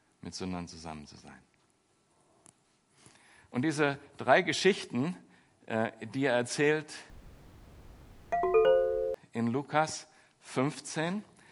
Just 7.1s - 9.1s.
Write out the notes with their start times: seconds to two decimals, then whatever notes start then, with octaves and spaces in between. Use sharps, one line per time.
8.32 F5
8.43 F#4
8.54 A4
8.65 C5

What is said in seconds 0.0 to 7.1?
mit Sündern zusammen zu sein. Und diese drei Geschichten, äh, die er erzählt